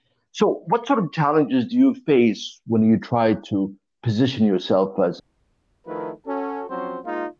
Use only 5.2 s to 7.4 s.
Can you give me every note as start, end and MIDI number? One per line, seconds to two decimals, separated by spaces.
5.86 6.10 51
5.86 6.10 53
5.86 6.10 57
5.86 6.10 64
5.86 6.10 70
5.86 6.10 71
6.25 6.65 61
6.25 6.65 66
6.25 6.65 69
6.69 6.98 53
6.69 6.98 54
6.69 6.98 60
6.69 6.98 61
6.69 6.98 66
6.69 6.98 72
7.04 7.26 56
7.04 7.26 58
7.04 7.26 63
7.04 7.26 65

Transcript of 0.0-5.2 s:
So, what sort of challenges do you face when you try to position yourself as